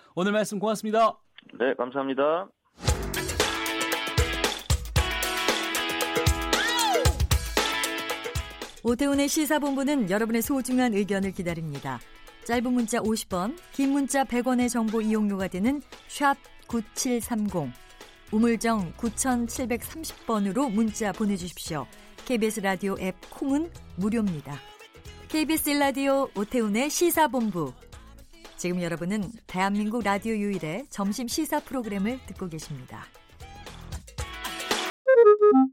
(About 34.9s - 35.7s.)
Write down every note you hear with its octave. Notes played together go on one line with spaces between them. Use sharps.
C5
A#4
G#4
G#4
C4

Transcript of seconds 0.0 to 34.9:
오늘 말씀 고맙습니다. 네, 감사합니다. 오태훈의 시사본부는 여러분의 소중한 의견을 기다립니다. 짧은 문자 50원, 긴 문자 100원의 정보 이용료가 되는 샵 9730, 우물정 9730번으로 문자 보내주십시오. KBS 라디오 앱 콩은 무료입니다. KBS 라디오 오태훈의 시사본부. 지금 여러분은 대한민국 라디오 유일의 점심 시사 프로그램을 듣고 계십니다.